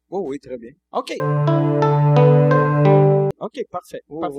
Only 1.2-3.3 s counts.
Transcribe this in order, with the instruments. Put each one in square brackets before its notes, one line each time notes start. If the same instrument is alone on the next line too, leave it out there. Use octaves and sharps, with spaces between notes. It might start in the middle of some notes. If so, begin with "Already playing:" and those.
Already playing: [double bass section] D3 [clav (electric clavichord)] C5
[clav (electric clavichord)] E4
A4
B3
C5
G3